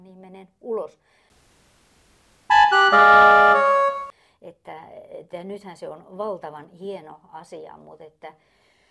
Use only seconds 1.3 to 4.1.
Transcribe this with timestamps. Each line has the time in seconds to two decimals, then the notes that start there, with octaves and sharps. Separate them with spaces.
2.50 G#5 A5 B5
2.72 G4 F#6
2.92 G#3 D5 D#5 F5
3.54 C#5